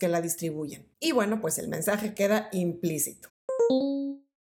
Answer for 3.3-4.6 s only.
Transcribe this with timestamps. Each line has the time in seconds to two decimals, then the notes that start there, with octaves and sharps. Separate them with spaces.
3.49 C5
3.59 A#4
3.70 C4
3.80 C#4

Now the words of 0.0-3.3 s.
que la distribuyen. Y bueno, pues el mensaje queda implícito.